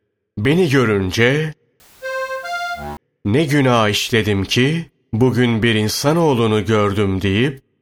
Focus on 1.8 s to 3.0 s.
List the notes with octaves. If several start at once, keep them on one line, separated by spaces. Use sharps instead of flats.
C5
F5
D2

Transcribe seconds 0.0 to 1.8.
Beni görünce,